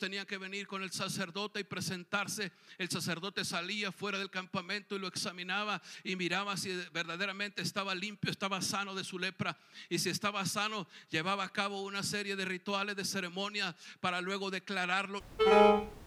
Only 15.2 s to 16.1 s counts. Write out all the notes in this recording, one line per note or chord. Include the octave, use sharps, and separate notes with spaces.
G3 G#3 A4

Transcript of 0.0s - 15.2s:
tenían que venir con el sacerdote y presentarse. El sacerdote salía fuera del campamento y lo examinaba y miraba si verdaderamente estaba limpio, estaba sano de su lepra. Y si estaba sano, llevaba a cabo una serie de rituales, de ceremonias para luego declararlo